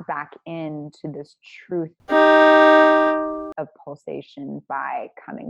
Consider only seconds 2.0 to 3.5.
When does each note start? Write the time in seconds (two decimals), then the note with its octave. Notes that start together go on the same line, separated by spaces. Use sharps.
2.11 D#4 G4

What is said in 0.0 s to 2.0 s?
back into this truth